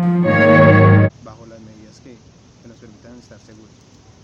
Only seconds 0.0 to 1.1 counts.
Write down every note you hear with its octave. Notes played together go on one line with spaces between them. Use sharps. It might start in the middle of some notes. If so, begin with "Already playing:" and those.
Already playing: F3
G#2 D#3 A#3 C#5
G#2 D#3 F#3